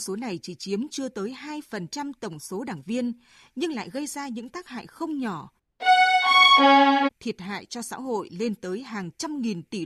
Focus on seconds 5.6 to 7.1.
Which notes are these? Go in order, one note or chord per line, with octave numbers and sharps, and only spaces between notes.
F#5
C#6
C#4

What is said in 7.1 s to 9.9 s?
thiệt hại cho xã hội lên tới hàng trăm nghìn tỷ